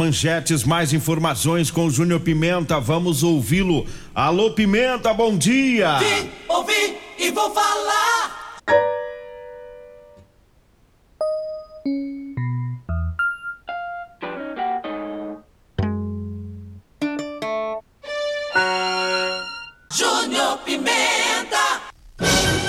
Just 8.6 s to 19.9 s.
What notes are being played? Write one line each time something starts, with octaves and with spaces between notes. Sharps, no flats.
B4 D5 A#5 G#6 A#6
D#5
C#4
B2
E2
F6
F5
F3 G3 D4 B4 D5
C#4 D#4
A#3 F#4 G4 F5 F#5
G#2 A3 D#4 C#5 D#5
F#2 G#3
D4
D5
A3
D5
F#3 A#5 F6 F#6